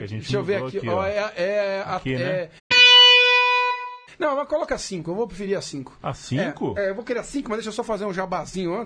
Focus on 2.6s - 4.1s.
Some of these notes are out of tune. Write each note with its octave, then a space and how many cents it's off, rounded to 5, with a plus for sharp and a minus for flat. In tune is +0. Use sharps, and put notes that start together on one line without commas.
B4 +0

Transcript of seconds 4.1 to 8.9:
Não, mas coloca 5. Eu vou preferir a 5. A 5? É, é, eu vou querer a 5, mas deixa eu só fazer um jabazinho antes.